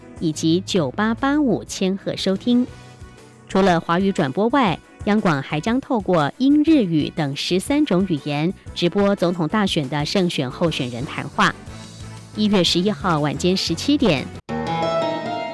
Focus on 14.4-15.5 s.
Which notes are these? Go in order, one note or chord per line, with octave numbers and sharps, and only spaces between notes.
D#2
E3
E5
D#4
F5